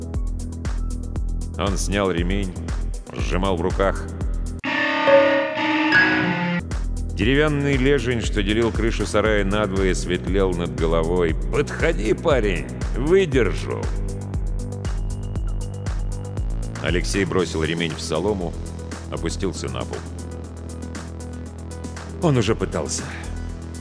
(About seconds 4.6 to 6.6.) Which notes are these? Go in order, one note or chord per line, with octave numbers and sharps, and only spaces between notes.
C#4 D#4 D5
C#5
D4 D#4
C#3 D#4 F#4 F#6 G#6
F3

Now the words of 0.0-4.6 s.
Он снял ремень, сжимал в руках.